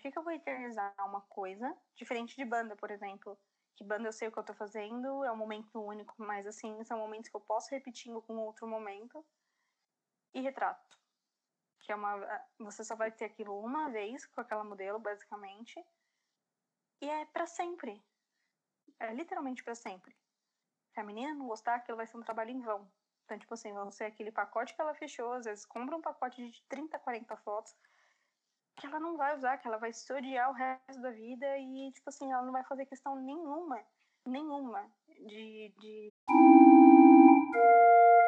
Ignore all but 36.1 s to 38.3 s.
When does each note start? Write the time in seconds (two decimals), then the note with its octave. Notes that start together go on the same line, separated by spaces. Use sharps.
36.29 C4 C#4 D#4 E4 G5
37.53 A#4 F5